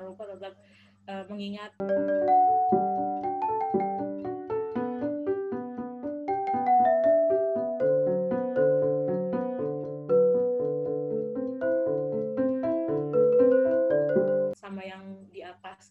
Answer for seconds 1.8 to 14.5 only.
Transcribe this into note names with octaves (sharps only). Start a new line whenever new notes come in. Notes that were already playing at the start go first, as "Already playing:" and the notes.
Already playing: G3
D5
D4
D5
F#4
F#5
A4
G3
D4
F#4 G5
A5
A4
G5
G3
G5
D4
F#4
A4
B3
D4
G4
B3
B3
D4
G4 G5
G5
B3
F#5
B3
E5
D4 E5
G4
B3
D3 C5
F#3
B3
D3 C5
D3
F#3
B3
D3
D3
F#3 B4
B3
D3
D3
A3
C4
E4 C5
D3
A3
C4
E4
D3
A3 B4
B4
C4
C5
E4
C5
D3 D5
C5
G3
C5